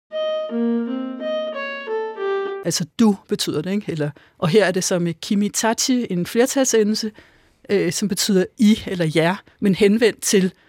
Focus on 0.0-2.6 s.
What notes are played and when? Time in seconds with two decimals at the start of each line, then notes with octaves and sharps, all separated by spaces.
0.12 D#5
0.51 A#3
0.89 C4
1.21 D#5
1.54 C#5
1.89 A4
2.17 G4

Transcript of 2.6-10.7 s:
Altså du betyder det, ikke? Eller, og her er det så med kimitachi, en flertalsendelse, øh, som betyder I eller jer, men henvendt til